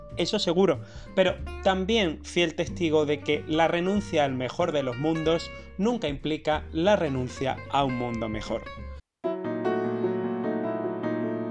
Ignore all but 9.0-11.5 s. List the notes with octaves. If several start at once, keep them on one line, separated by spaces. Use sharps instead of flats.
F#3 E4
A#2 D#4
A3 F#4
A#2
F#3
A#2
A3 D#4
A#2 E4
F#3
A#2 D#4
A3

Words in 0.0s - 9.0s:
Eso seguro, pero también fiel testigo de que la renuncia al mejor de los mundos nunca implica la renuncia a un mundo mejor.